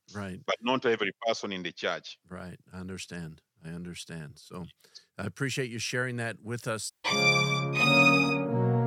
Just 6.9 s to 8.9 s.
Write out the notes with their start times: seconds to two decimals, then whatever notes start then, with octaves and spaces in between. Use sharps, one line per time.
7.07 C#3 F3 G#3 D6
7.76 D3 F#3 A#3 C#4 D#6
8.46 B2 F#3 A#3